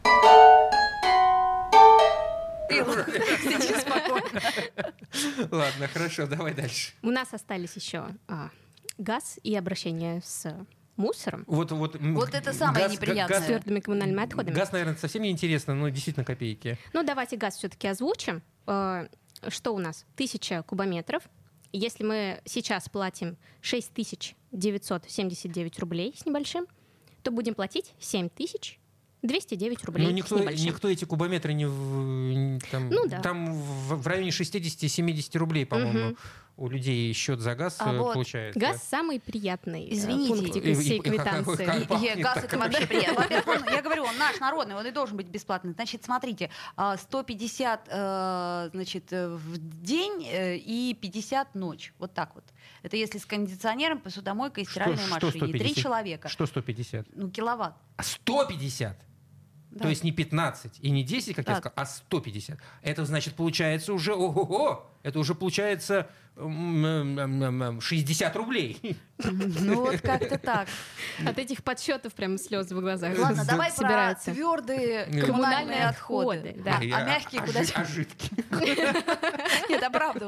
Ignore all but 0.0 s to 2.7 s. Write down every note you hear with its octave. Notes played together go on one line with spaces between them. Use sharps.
D5 B5
A4 D#5 F5 F#5
G#5
F#4 B5 C6
A4 G5 D6
D#5 E5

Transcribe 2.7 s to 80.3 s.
Кирилл, рубля. сиди спокойно. Ладно, хорошо, давай дальше. У нас остались еще а, газ и обращение с мусором, Вот, вот, Вот это самое газ- неприятное. с твердыми коммунальными отходами. Газ, наверное, совсем не интересно, но действительно копейки. Ну, давайте газ все-таки озвучим. Э, Что у нас? Тысяча кубометров. Если мы сейчас платим 6979 рублей с небольшим, то будем платить 7209 рублей Ну, никто, никто эти кубометры не в, там, Ну да. там в, в районе 60-70 рублей, по-моему, у людей счет за газ А э, вот получается. Газ самый приятный э, Извините. пунктик И- из всей и как- квитанции. как- и газ это вообще приятно. Во-первых, он- я говорю, он наш народный, он и должен быть бесплатный. Значит, смотрите, а, 150 э, значит, в день и 50 ночь. Вот так вот. Это если с кондиционером, посудомойкой и стиральной что машиной. Три 150? человека. Что 150? Ну, киловатт. А 150? Да. То есть не 15 и не 10, как я Так. сказал, а 150. Это значит, получается уже, ого-го, это уже получается м, м, м, м, 60 рублей. Ну, вот как-то так. От этих подсчетов прям слезы в глазах Ладно, давай про собираются. твердые Коммунальные коммунальные отходы. отходы, Да. да. А мягкие а, куда жи- а жидкие? Нет, а правда,